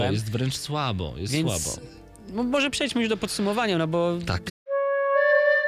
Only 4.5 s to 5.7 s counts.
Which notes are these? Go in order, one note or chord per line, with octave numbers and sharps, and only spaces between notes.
C#5
D5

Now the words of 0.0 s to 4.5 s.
Słabo, jest wręcz słabo, jest więc słabo. No może przejdźmy już do podsumowania, no bo Tak.